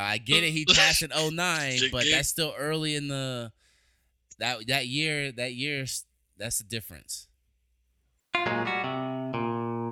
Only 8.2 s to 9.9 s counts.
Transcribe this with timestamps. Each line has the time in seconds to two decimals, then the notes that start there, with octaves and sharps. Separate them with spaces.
8.35 F4
8.46 A#2 F#3 G#3
8.65 G3 F#4
8.84 C3
9.34 A#2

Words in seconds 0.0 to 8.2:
I get it. He passed in 09, but that's still early in the that that year. That year, that's the difference.